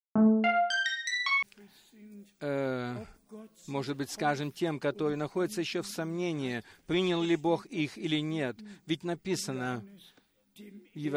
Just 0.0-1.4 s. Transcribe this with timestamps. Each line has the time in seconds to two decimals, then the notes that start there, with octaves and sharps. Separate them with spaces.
0.15 A3
0.44 F5
0.70 G6
0.86 A#6
1.07 B6
1.26 C#6